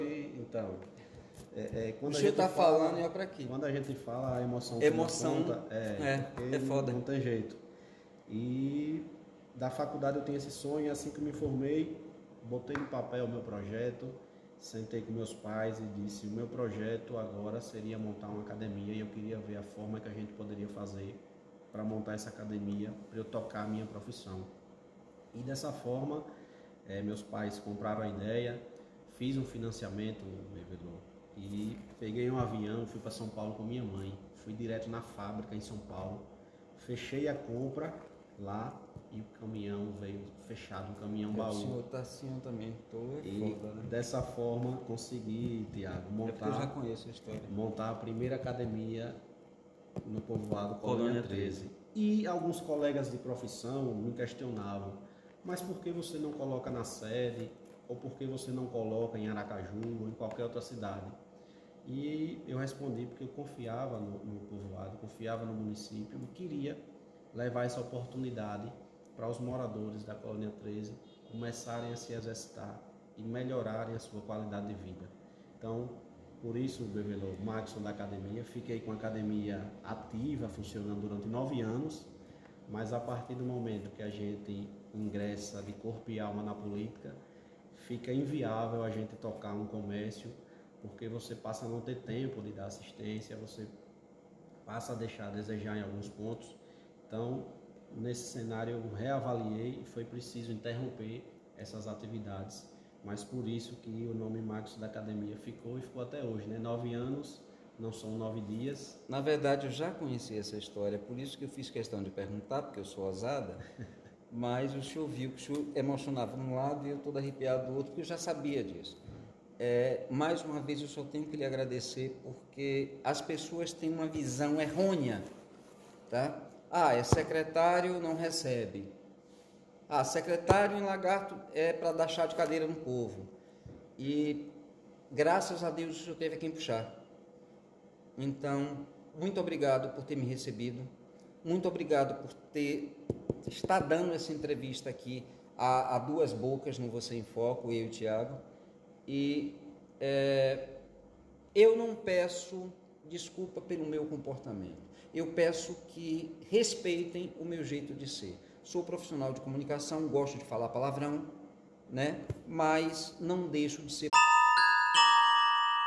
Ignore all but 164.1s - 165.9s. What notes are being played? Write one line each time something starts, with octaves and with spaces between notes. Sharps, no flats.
A#5 B5 D#6 A6 E7 F7
F#6 G#6
A#5 D6 A#6 E7 F#7 G7